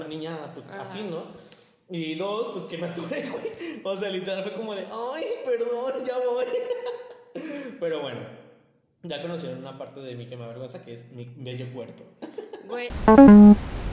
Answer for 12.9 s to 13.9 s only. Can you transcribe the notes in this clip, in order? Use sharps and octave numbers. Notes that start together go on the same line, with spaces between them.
A3
C#4
G#3